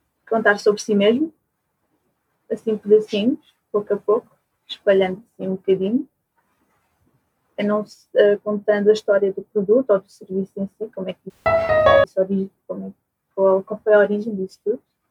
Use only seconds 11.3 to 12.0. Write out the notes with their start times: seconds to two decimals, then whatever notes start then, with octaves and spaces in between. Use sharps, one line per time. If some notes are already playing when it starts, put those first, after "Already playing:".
11.46 E5
11.69 D#5
11.86 C#5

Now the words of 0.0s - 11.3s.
contar sobre si mesmo, assim pedacinhos, pouco a pouco, espalhando assim um bocadinho, não uh, contando a história do produto ou do serviço em si, como é que